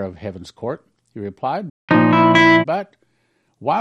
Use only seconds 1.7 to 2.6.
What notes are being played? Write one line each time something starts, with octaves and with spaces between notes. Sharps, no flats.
A#2 F3 D#4
E4
E4